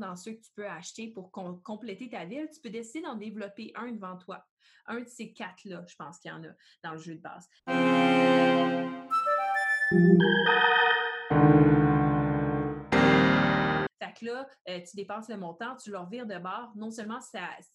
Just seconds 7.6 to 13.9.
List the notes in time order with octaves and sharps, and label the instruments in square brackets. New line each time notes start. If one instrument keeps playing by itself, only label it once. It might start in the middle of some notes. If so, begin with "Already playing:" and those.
[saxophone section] C#3 F3 C4
[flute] E6
D5
G5
A6
A6
[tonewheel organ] F3 G3
A#4 G#5 G6
A#4 F#5 A5 A#5 D#6 G6
[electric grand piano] C#2 D3 D#3 F#5
A#1 D#2 G3 C4 A#4 C7